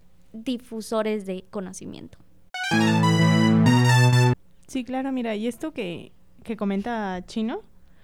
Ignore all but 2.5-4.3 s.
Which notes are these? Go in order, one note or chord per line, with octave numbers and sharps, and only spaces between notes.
F#5
G5
A2 E3 G#5
A#5
A5
B5
A2 E3
B2 A#5
A#5
A5
B2 A5